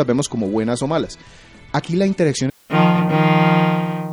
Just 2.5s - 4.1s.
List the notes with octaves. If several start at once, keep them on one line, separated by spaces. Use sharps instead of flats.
D#3 F3
D#3 F3